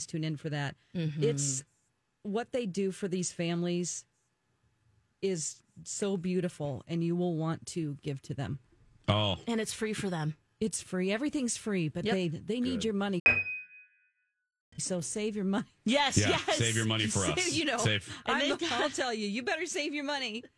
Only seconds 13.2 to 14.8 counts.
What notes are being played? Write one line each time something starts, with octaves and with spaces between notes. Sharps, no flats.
D#7